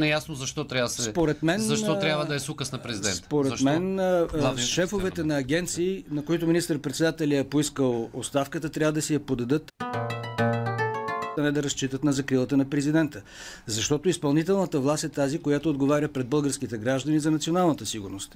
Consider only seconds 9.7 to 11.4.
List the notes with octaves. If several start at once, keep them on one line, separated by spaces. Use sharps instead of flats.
B3
A#2
E5
B5
A#2
E5
G4
A4
C#5
F4
E5